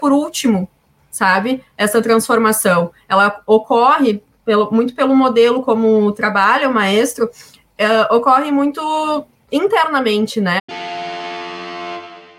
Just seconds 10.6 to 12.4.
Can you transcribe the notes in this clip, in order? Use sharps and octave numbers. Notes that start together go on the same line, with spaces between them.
F4 A4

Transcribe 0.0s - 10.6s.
por último, sabe? Essa transformação. Ela ocorre pelo, muito pelo modelo como trabalha o maestro, é, ocorre muito internamente, né?